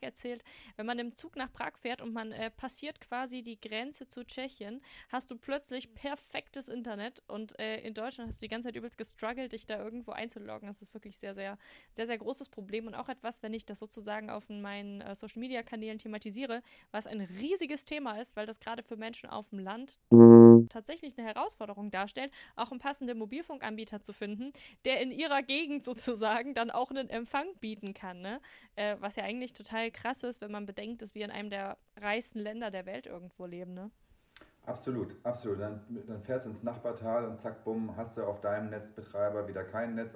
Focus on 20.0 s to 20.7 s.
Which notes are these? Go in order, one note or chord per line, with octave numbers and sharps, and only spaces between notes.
A#2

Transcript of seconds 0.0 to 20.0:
erzählt, wenn man im Zug nach Prag fährt und man äh, passiert quasi die Grenze zu Tschechien, hast du plötzlich perfektes Internet und äh, in Deutschland hast du die ganze Zeit übelst gestruggelt, dich da irgendwo einzuloggen. Das ist wirklich sehr, sehr, sehr, sehr großes Problem und auch etwas, wenn ich das sozusagen auf meinen äh, Social Media Kanälen thematisiere, was ein riesiges Thema ist, weil das gerade für Menschen auf dem Land